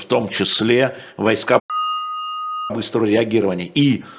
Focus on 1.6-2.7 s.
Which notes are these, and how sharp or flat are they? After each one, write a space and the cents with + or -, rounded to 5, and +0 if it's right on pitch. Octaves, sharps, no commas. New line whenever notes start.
D#6 +0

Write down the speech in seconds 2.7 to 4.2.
быстрого реагирования. И